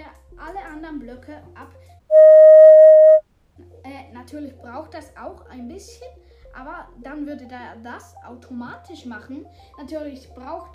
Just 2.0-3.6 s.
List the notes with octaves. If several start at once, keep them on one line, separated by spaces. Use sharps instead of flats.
D#5